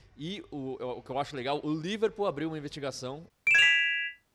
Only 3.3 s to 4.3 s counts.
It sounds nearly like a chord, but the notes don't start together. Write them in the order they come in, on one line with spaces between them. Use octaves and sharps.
D7 E7 G#6 F7 B6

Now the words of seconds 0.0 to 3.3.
E o, o que eu acho legal, o Liverpool abriu uma investigação.